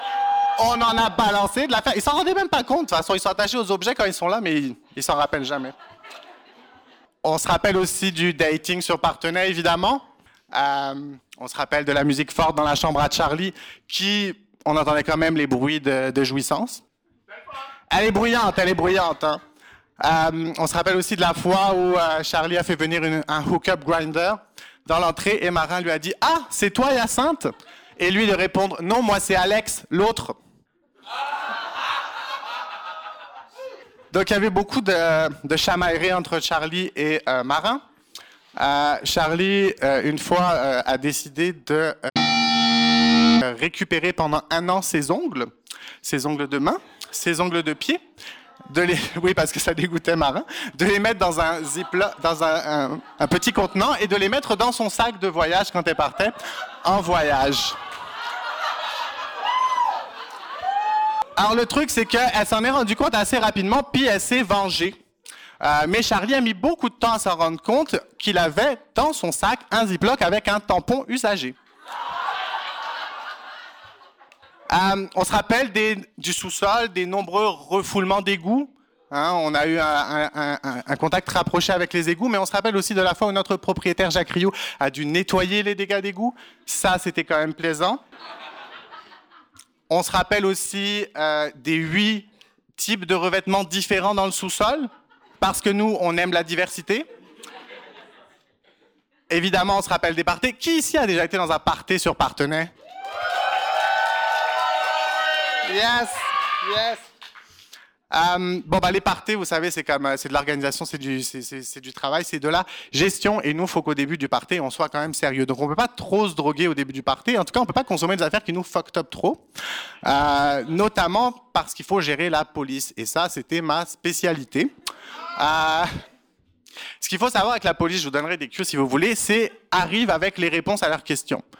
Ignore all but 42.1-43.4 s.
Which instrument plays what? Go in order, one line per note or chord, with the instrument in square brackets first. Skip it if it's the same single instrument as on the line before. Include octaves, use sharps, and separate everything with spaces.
[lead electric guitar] A#3 G5